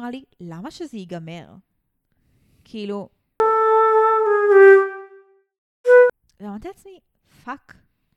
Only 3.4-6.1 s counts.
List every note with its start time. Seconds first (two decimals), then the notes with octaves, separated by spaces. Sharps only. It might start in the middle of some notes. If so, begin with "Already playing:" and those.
Already playing: A4
4.22 A4
4.26 G#4
4.47 G#4
4.52 G4
5.86 B4